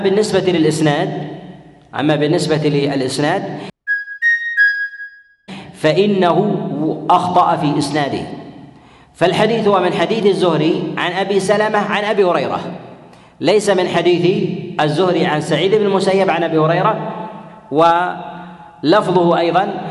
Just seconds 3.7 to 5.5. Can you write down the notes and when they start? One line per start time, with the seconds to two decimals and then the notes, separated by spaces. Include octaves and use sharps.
3.87 G#6
4.22 A#6
4.57 G#6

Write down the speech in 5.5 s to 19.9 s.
فإنه أخطأ في إسناده. فالحديث هو من حديث الزهري عن أبي سلمة عن أبي هريرة. ليس من حديث الزهري عن سعيد بن المسيب عن أبي هريرة. ولفظه أيضا